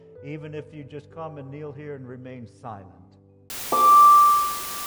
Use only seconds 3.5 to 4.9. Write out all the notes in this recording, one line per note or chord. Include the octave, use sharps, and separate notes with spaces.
D6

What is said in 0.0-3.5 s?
Even if you just come and kneel here and remain silent.